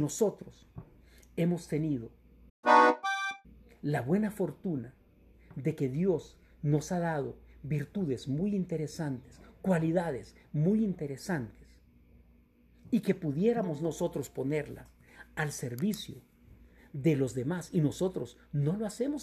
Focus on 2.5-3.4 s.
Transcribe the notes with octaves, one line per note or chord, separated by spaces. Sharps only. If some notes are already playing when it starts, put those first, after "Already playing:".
B3 D4 D#4 F#4 B4
G5 D6